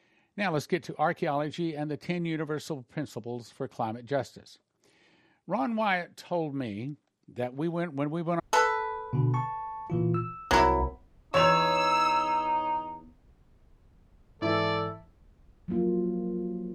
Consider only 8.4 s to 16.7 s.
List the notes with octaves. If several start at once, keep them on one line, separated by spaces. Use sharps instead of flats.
A4 B4
B2 D3
A5 C#6
A#2 E3 F4
E6
C2 F#3 C4 E4 A#4
E2 D#4 C#5 E6 F7
G#2 E3 E4 A4 D5
F3 F#3 A#3 F4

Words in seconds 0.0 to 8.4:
Now let's get to archaeology and the 10 universal principles for climate justice. Ron Wyatt told me that we went when we went